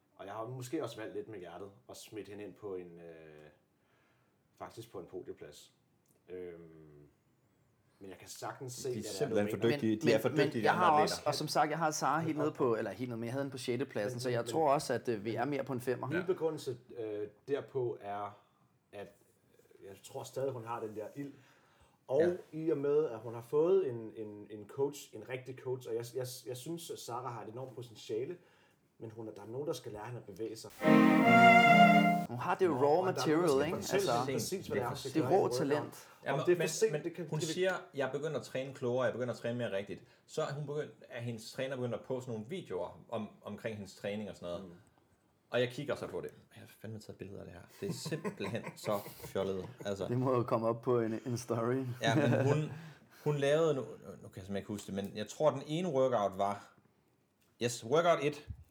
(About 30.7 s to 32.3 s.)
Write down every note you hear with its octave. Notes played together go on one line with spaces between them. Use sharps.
D#3 F#3 A3 C4 D#4
B2 F#3 A#3 F5
D3 F3 G#3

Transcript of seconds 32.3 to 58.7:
Hun har det jo Og raw der er material, ikke? Altså, præcis, hvad det er det det rå talent. Om men- det er for men, sent, men det kan, hun det, siger, jeg begynder at træne klogere, jeg begynder at træne mere rigtigt. Så er, hun begyndt, er hendes træner begyndt at poste nogle videoer om, omkring hendes træning og sådan noget. Mm. Og jeg kigger så på det. Jeg har fandme taget billeder af det her. Det er simpelthen så fjollet. Altså, Det må jo komme op på en, en story. ja, men hun, hun lavede, nu, nu kan jeg simpelthen ikke huske det, men jeg tror, den ene workout var, yes, workout 1,